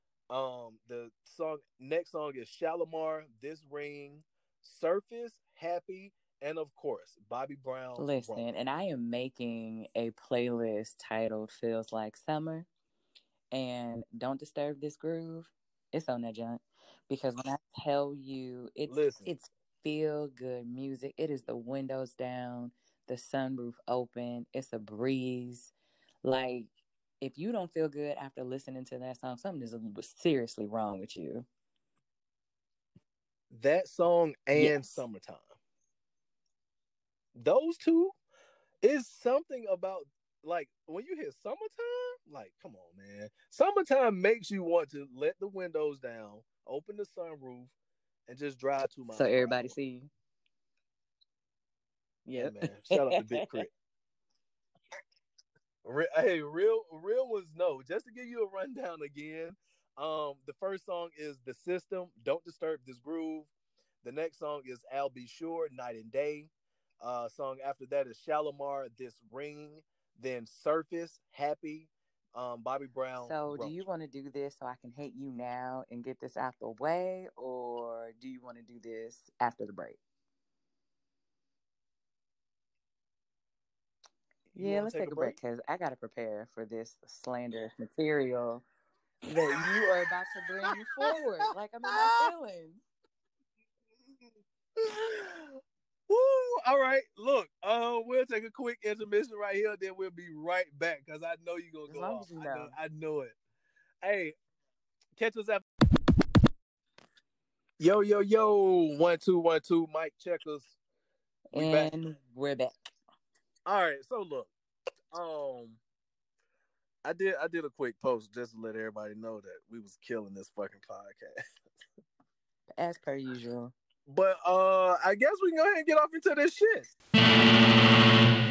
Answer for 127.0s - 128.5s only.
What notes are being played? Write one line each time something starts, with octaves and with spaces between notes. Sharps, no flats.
A#2 A3